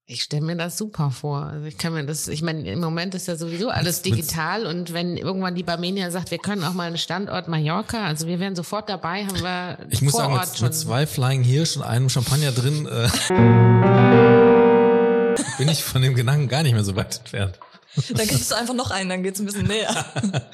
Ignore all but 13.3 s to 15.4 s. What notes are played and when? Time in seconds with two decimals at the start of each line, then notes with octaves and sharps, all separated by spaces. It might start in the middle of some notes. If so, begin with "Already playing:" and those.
Already playing: F#3
13.38 A#2
13.82 B2 G3
13.97 B3
14.12 A#3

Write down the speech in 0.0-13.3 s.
Ich stelle mir das super vor. Also ich kann mir das, ich meine, im Moment ist ja sowieso alles digital und wenn irgendwann die Barmenia sagt, wir können auch mal einen Standort Mallorca, also wir wären sofort dabei, haben wir Ich muss sagen, Ort mit, schon. mit zwei Flying Hirsch und einem Champagner drin äh,